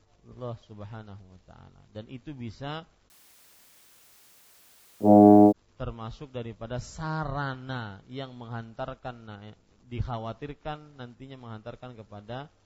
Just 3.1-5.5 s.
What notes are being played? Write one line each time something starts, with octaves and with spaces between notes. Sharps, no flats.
G#2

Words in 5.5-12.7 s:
termasuk daripada sarana yang menghantarkan nah, dikhawatirkan nantinya menghantarkan kepada